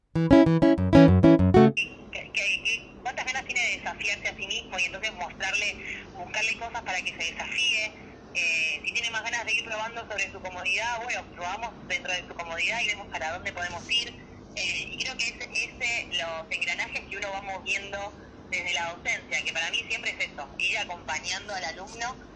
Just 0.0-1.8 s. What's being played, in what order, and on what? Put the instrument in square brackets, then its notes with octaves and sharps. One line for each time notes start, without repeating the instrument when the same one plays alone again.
[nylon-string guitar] E3
C#4 E4
E3
C#4 E4
F#2
E3 C#4 E4
F#2
E3 C#4 E4
F#2
C#3 A3 F#4